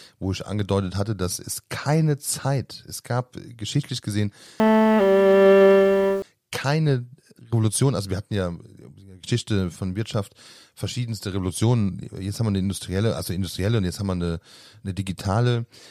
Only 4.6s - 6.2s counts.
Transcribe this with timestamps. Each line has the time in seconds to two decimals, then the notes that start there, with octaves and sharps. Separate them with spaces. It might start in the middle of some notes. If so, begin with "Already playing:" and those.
Already playing: A3
5.00 G3